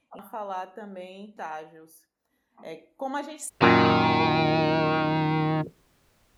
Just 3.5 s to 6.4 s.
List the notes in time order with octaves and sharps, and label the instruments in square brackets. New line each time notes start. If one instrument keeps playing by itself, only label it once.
[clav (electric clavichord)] F#2 A#2 [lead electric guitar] D#3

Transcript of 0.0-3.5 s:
Falar também estágios. É, como a gente Sim.